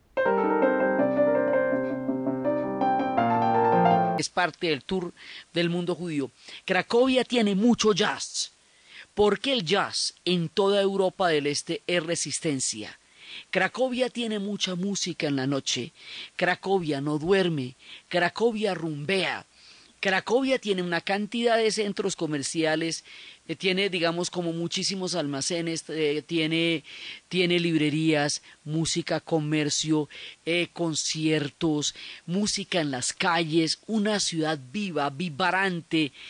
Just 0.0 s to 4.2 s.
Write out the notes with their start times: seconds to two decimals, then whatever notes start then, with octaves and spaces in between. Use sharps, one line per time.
0.17 C5
0.25 G3 A#4
0.37 A4
0.44 D#4
0.50 A#4
0.62 C4 C5
0.80 G3 C5
0.99 C3 D5
1.17 D4 D5
1.27 A#4
1.35 D4 C5
1.48 D5
1.53 D4 C5
1.72 C3
1.90 C3
2.08 C3
2.26 C3
2.45 D#4 D5
2.63 G3
2.81 C4 G5
2.99 C4 G5
3.17 A#2 F5
3.30 A5
3.36 A#2
3.42 G5
3.54 A#3 A5
3.65 A5
3.72 F3 G5
3.85 F5
3.91 A2 G5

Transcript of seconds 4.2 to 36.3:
es parte del tour del mundo judío. Cracovia tiene mucho jazz, porque el jazz en toda Europa del Este es resistencia. Cracovia tiene mucha música en la noche. Cracovia no duerme. Cracovia rumbea. Cracovia tiene una cantidad de centros comerciales, eh, tiene, digamos, como muchísimos almacenes, eh, tiene, tiene librerías, música, comercio, eh, conciertos, música en las calles, una ciudad viva, vibrante,